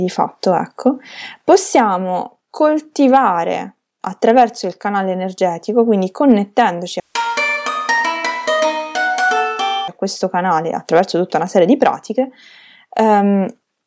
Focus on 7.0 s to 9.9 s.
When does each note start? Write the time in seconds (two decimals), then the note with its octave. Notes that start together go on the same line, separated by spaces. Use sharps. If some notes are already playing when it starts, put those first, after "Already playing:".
7.15 A#4
7.37 D5
7.66 D#6
7.89 A#5
8.04 E4
8.24 B5
8.47 D#5
8.62 D#4
8.95 F#5
9.18 F#5
9.31 A4
9.59 G4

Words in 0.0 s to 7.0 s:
di fatto, ecco, possiamo coltivare attraverso il canale energetico, quindi connettendoci